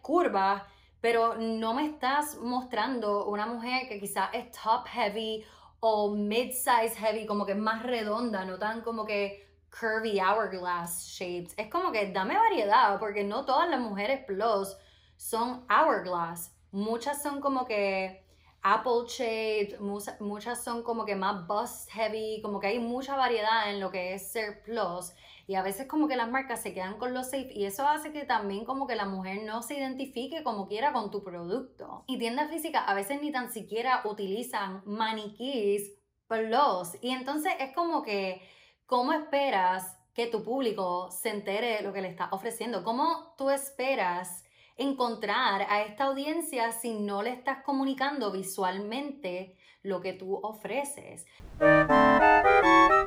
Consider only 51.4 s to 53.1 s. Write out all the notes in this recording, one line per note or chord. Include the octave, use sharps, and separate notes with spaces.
D#3 D#4 D5
D3 A3 C4 A5 B5 C6
D#4 G#4 F5 F#5 A5
G4 G#4 B4 D#5 F5 G5
F#3 E4 A5 C#6
G4 D#5 E6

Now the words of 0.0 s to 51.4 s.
curvas, pero no me estás mostrando una mujer que quizás es top heavy o mid-size heavy, como que es más redonda, no tan como que curvy hourglass shapes. Es como que dame variedad, porque no todas las mujeres plus son hourglass. Muchas son como que apple shaped, muchas son como que más bust heavy, como que hay mucha variedad en lo que es ser plus. Y a veces como que las marcas se quedan con lo safe y eso hace que también como que la mujer no se identifique como quiera con tu producto. Y tiendas físicas a veces ni tan siquiera utilizan maniquís plus. Y entonces es como que, ¿cómo esperas que tu público se entere de lo que le estás ofreciendo? ¿Cómo tú esperas encontrar a esta audiencia si no le estás comunicando visualmente lo que tú ofreces?